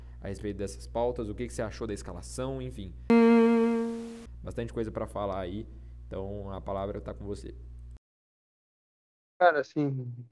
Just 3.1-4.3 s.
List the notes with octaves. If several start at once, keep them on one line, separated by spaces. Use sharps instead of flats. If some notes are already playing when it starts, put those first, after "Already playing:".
Already playing: A#3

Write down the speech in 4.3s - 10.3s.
bastante coisa para falar aí. Então a palavra está com você. Cara, assim,